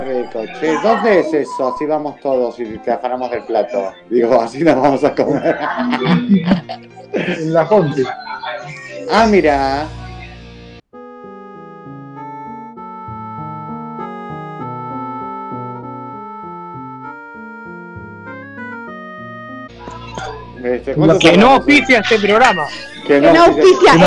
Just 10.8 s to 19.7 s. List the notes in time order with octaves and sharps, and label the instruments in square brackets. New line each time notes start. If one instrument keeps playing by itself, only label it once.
[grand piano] B3 [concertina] G#4
[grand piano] G3
E3
C#3
[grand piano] D4 [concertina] A4
[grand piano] A#3
[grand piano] F#3 [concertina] A4
[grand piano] A2
D#3
A#3
[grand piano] F#3 [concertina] G#4
[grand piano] D#3
[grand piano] B2 [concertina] A4
[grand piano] C4
G3
B2
[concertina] A#4
[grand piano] C#4 [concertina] A4
[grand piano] G#3
F3
C3
[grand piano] D4 [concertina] A#4
[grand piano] A3
F3
G#2
[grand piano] C#4 [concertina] C5
[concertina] C#5
[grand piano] A#3 [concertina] B4
[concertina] A#4
[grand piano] F#3 [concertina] D#5
[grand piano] A#2
C4